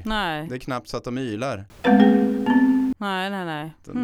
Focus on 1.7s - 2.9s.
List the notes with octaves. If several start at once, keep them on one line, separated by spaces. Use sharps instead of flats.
G#3 A3 B3 C4 B4 F5
A#3 G#4 G5
B3 C4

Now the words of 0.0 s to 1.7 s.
Nej. Det är knappt så att de ylar.